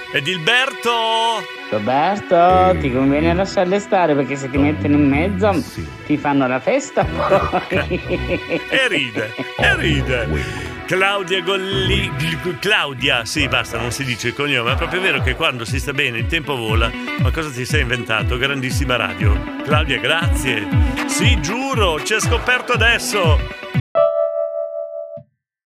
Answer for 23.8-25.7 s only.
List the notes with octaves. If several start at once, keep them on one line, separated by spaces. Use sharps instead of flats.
D5 E5